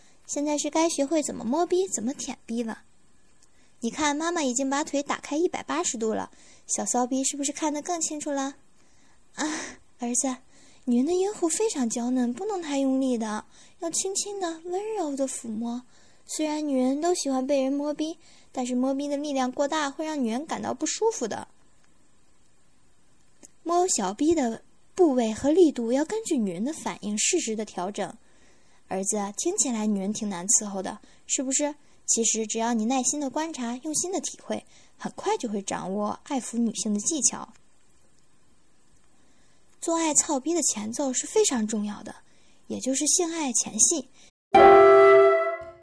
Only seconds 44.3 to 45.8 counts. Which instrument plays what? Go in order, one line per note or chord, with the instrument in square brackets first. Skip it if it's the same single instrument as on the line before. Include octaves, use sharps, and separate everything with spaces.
[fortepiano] F4 C#5 [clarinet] G4 [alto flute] E5 [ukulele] G5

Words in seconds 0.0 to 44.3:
现在是该学会怎么摸逼，怎么舔逼了。你看，妈妈已经把腿打开一百八十度了，小骚逼是不是看得更清楚了？啊，儿子。女人的阴户非常娇嫩，不能太用力的，要轻轻的、温柔的抚摸。虽然女人都喜欢被人摸逼，但是摸逼的力量过大会让女人感到不舒服的。摸小逼的部位和力度要根据女人的反应适时的调整。儿子，听起来女人挺难伺候的，是不是？其实只要你耐心的观察、用心的体会，很快就会掌握爱抚女性的技巧。做爱操逼的前奏是非常重要的，也就是性爱前戏。